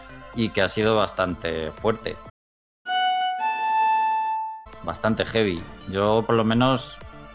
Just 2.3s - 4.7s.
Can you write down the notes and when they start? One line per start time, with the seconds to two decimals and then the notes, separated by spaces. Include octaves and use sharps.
2.88 F#5
3.40 A5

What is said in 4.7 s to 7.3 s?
bastante heavy. Yo por lo menos